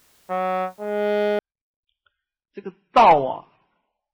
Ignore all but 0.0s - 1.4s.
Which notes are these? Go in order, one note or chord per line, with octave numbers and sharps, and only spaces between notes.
F#3
G#3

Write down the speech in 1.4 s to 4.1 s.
这个道啊，